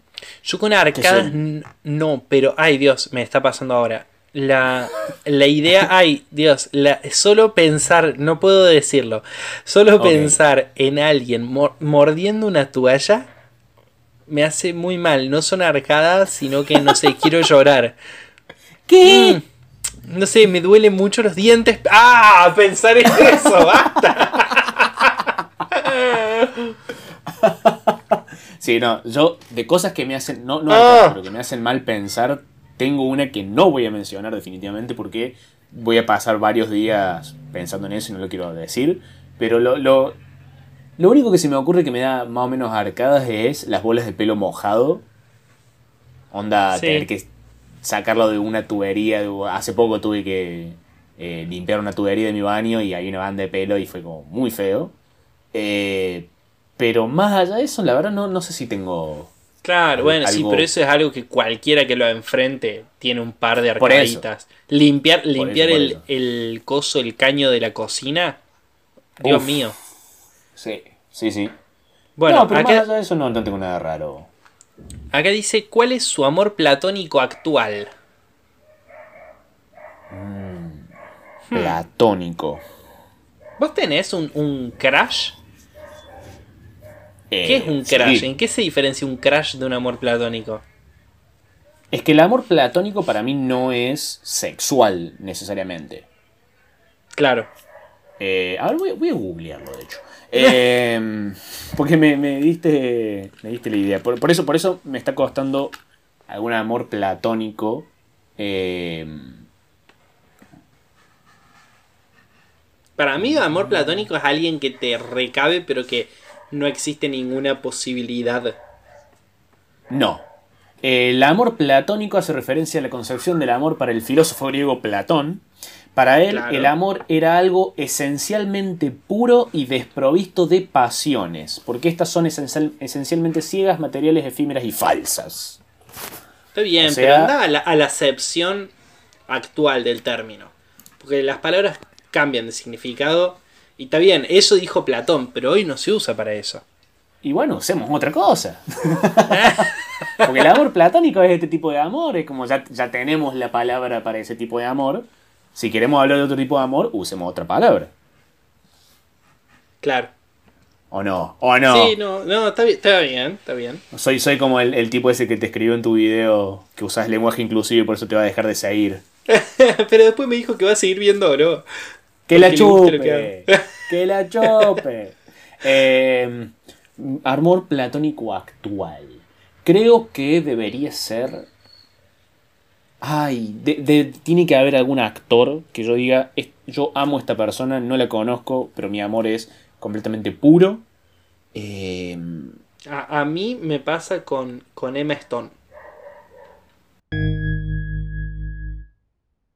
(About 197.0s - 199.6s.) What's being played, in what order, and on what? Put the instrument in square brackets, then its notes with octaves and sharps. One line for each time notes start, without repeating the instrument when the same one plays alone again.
[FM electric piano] G#1 D#3 G#6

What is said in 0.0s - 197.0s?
Yo con arcadas no, pero ay Dios, me está pasando ahora. La, la idea, ay Dios, la, solo pensar, no puedo decirlo, solo pensar en alguien mor- mordiendo una toalla me hace muy mal. No son arcadas, sino que no sé, quiero llorar. ¿Qué? Mm, no sé, me duelen mucho los dientes. ¡Ah! Pensar en eso, basta. Sí, no, yo de cosas que me hacen, no, no, Ah. pero que me hacen mal pensar, tengo una que no voy a mencionar definitivamente porque voy a pasar varios días pensando en eso y no lo quiero decir. Pero lo, lo, lo único que se me ocurre que me da más o menos arcadas es las bolas de pelo mojado. Onda, Sí. tener que sacarlo de una tubería. hace poco tuve que eh, limpiar una tubería de mi baño y hay una banda de pelo y fue como muy feo. Eh, pero más allá de eso, la verdad no, no sé si tengo... Claro, bueno, sí, Algo- pero eso es algo que cualquiera que lo enfrente tiene un par de arcaditas. Limpiar, limpiar por el, eso. el coso, el caño de la cocina. Dios Uf. mío. Sí, sí, sí. Bueno, no, pero más allá de eso no, no tengo nada raro. Acá dice, ¿cuál es su amor platónico actual? Hmm. Platónico. ¿Vos tenés un, un crush? Eh, ¿Qué es un sí. crush? ¿En qué se diferencia un crush de un amor platónico? Es que el amor platónico para mí no es sexual necesariamente. Claro. Eh, a ver, voy, voy a googlearlo, de hecho. Eh, porque me, me diste me diste la idea. Por, por eso, por eso me está costando algún amor platónico. Eh, Para mí, amor platónico es alguien que te recabe, pero que no existe ninguna posibilidad. no. El amor platónico hace referencia a la concepción del amor para el filósofo griego Platón. Para él, Claro. el amor era algo esencialmente puro y desprovisto de pasiones, porque estas son esencial- esencialmente ciegas, materiales, efímeras y falsas. Está bien, O sea- pero anda a la, a la acepción actual del término. Porque las palabras cambian de significado. Y está bien, eso dijo Platón, pero hoy no se usa para eso. Y bueno, usemos otra cosa. Porque el amor platónico es este tipo de amor, es como ya, ya tenemos la palabra para ese tipo de amor. Si queremos hablar de otro tipo de amor, usemos otra palabra. Claro. ¿O no? ¿O no? Sí, no, no, está bien, está bien, está bien. Soy, soy como el, el tipo ese que te escribió en tu video que usas lenguaje inclusivo y por eso te va a dejar de seguir. pero después me dijo que va a seguir viendo ¡Que la Porque que chupe! ¡Que la chupe! Eh, amor platónico actual. Creo que debería ser. Ay, de- de- tiene que haber algún actor que yo diga: "Es- Yo amo a esta persona, no la conozco, pero mi amor es completamente puro. Eh, A, a mí me pasa con, con Emma Stone.